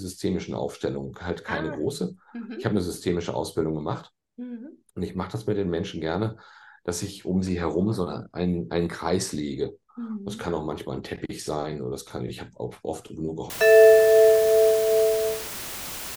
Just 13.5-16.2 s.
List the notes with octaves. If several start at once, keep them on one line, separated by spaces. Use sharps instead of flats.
A4 E5